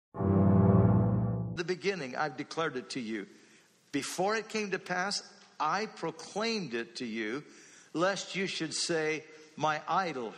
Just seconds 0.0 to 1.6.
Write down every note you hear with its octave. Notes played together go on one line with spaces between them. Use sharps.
C2 G2 A#2 E3 F3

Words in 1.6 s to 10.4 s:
the beginning, I've declared it to you. Before it came to pass, I proclaimed it to you, lest you should say, My idol